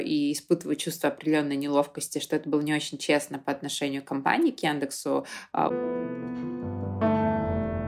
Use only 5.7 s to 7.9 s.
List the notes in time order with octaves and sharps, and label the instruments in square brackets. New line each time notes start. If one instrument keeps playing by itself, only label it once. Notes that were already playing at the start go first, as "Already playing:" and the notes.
Already playing: [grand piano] F3 A3 [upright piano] B3
[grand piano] E4
C3
B3
F3
G2
G2
[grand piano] D3 [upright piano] A3
[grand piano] E2
F1
F1